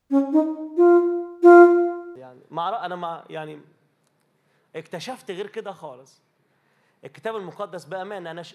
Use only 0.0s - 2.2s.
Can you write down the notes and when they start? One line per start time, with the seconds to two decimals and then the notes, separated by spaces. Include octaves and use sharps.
0.11 C#4
0.33 D#4
0.77 F4
1.43 F4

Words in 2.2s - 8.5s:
يعني. مع أنا ما يعني اكتشفت غير كده خالص. الكتاب المقدس بامانه أنا ش...